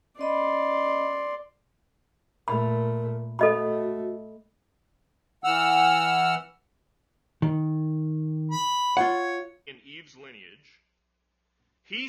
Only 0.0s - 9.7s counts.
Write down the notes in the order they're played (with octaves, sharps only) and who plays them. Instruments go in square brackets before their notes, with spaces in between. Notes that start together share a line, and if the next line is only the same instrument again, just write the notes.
[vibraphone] C#4 D#5 B5 [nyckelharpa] D5 C6
[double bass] A#2 A3 [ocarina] A#4 [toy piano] B5
[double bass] A3 [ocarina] F#4 [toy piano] A4 D#5 B5
[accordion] E3 F#5 E6 F6
[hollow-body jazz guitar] D#3
[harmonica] B5
[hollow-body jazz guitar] F4 F#5 [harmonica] C#5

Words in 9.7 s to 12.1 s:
in Eve's lineage, He